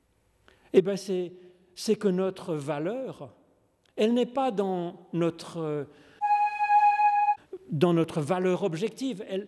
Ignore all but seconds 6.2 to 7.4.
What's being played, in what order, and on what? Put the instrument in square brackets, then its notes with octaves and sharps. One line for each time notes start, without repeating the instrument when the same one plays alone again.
[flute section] G#5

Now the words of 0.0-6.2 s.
Eh bien, c'est que notre valeur, elle n'est pas dans notre,